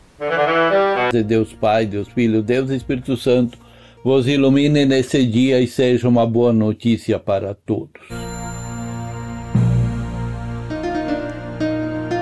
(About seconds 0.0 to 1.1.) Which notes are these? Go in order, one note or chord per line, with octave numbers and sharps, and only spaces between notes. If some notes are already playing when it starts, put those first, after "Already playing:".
D3
E3
D3
E3
G3
B2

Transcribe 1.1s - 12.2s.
de Deus Pai, Deus Filho, Deus Espírito Santo vos ilumine nesse dia e seja uma boa notícia para todos.